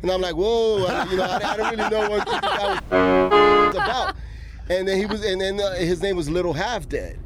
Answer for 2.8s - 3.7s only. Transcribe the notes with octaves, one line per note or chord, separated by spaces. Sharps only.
F#2
D3 G#3 F4 G#4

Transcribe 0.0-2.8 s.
And I'm like, "Whoa," I, you know, I, I didn't really know what that was